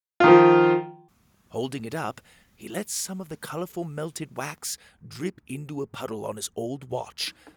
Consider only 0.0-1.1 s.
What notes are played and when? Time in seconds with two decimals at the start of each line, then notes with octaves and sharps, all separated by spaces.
0.20 F4
0.24 D#3
0.28 F3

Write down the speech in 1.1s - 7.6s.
Holding it up, he let some of the colorful melted wax drip into a puddle on his old watch,